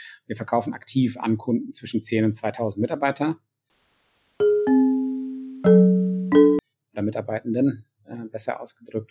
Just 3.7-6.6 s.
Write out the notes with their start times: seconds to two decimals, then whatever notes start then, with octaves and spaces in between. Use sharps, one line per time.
4.40 G#4
4.67 C4
5.64 F#3 A4
6.32 D4 A4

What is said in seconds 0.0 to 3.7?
Wir verkaufen aktiv an Kunden zwischen 10 und 2000 Mitarbeiter